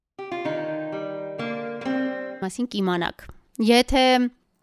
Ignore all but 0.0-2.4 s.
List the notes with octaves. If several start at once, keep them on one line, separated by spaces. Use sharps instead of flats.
G4
F4
D3 D#3 D#4
G3
D3 A#3
A#3
G3 C4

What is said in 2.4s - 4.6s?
մասին կիմանաք։ Եթե